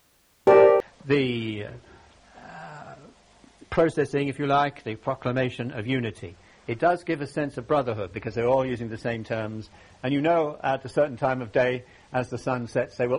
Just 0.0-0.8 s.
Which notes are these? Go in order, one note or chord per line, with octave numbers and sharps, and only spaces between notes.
G4 A#4 C5 D5 A5